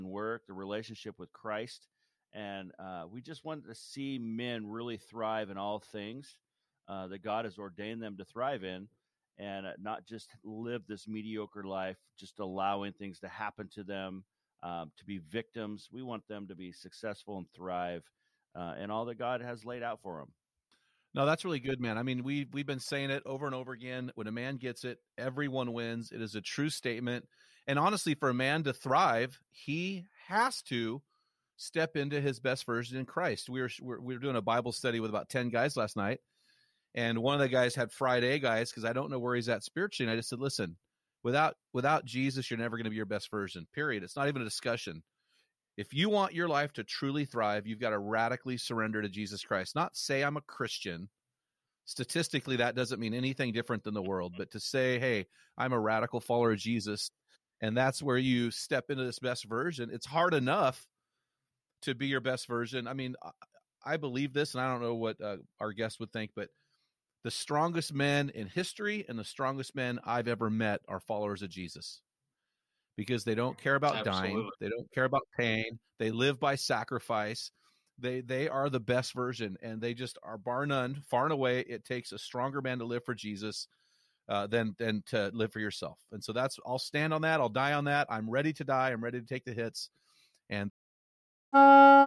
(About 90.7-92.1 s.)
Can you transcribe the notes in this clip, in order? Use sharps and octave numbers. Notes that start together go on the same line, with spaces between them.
C#4